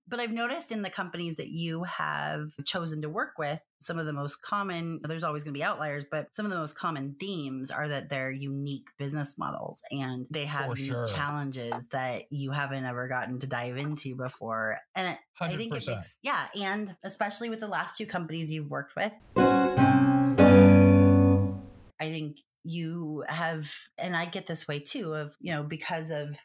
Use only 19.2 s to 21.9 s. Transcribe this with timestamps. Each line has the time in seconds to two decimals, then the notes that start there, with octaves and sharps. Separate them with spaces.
19.36 C#4 F#4 C5
19.77 C3 C4 C#4 G#5
20.38 G2 B3 C#4 D5 G#5